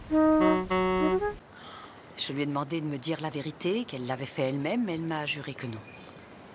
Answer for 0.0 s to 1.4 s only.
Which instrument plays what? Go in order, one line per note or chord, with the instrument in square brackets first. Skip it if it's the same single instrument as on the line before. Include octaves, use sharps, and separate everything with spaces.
[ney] D#4
[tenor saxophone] F#3
F#3
[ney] D#4
F#4
G#4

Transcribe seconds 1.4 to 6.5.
Je lui ai demandé de me dire la vérité, qu'elle l'avait fait elle-même, mais elle m'a juré que non.